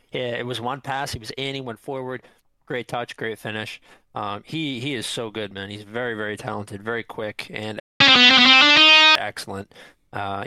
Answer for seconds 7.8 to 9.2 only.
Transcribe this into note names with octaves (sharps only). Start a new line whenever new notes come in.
C#4
C4
B3
C4
B3
C4
D4
D#4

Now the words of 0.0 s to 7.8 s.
It was one pass, he was in, he went forward. Great touch, great finish. Um, he he is so good, man. He's very very talented, very quick and